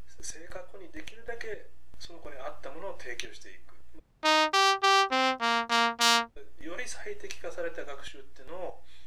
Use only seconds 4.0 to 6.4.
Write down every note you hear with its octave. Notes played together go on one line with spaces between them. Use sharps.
D#4
G4
G4
C4
A#3
A#3
A#3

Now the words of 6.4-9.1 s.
より最適化された学習っていうのを